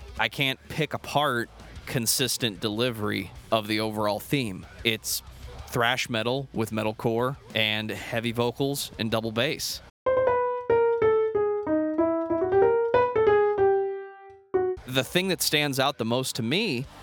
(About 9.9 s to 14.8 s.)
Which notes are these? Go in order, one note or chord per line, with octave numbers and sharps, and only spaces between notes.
C5
C5
B4
A#4
A4
G#4
D#4
E4
E4
F#4
G4
A#4
B4
A4
G#4
G4
F#4